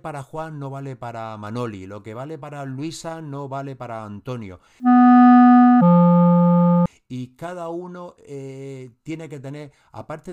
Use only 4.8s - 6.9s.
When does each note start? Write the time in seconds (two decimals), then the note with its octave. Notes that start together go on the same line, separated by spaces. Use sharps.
4.82 B3
5.81 F3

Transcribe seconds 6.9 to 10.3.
Y cada uno eh, tiene que tener, aparte